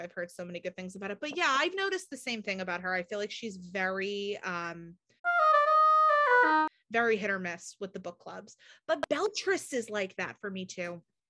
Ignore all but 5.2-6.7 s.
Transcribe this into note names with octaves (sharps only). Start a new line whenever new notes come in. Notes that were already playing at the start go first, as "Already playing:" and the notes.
F5
D#5
D5
D#5
D5
B4
D#4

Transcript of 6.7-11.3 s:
very hit or miss with the book clubs. But Belletrist is like that for me too.